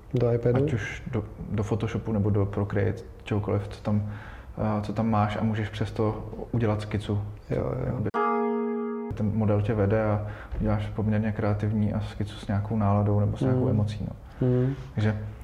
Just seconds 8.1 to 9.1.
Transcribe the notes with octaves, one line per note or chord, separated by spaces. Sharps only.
A#3 G#4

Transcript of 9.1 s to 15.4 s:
ten model tě vede a uděláš poměrně kreativní a skicu s nějakou náladou nebo s nějakou mm. emocí. No. Mm. Takže